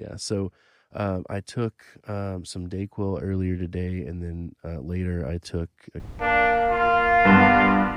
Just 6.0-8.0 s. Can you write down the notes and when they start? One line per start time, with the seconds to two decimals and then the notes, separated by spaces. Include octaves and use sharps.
6.21 A#3 D4
6.71 F4
7.25 G2 B3 B4 A5 C6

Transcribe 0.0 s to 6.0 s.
yeah. so um, i took um, some dayquil earlier today and then uh, later i took a